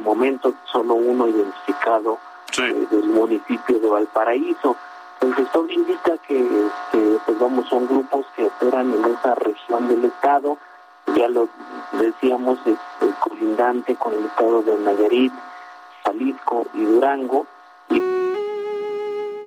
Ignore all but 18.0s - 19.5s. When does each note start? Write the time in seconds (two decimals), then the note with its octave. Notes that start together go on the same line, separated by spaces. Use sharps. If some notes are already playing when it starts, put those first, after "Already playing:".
Already playing: F#4
18.34 G#4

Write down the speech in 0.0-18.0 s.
momento, solo uno identificado eh, del municipio de Valparaíso. Entonces todo indica que, pues vamos, son grupos que operan en esa región del estado, ya lo decíamos, es, es colindante con el estado de Nayarit, Jalisco y Durango, y